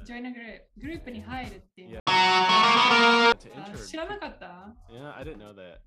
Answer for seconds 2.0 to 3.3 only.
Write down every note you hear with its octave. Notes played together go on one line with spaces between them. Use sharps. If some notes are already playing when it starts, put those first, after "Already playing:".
F#3
A3
A#3
B3
A#3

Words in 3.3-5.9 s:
Yeah, to あ enter. 知らなかった Yeah, I didn't know that.